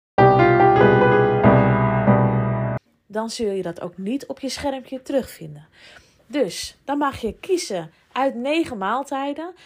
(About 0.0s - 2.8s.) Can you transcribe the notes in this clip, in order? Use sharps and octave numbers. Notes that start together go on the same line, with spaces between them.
C2 B2 G3 G4
F4
G4
G#4
C2 B2 G3 B4
B4
G#4
C2 B2 G3
C2 B2 G3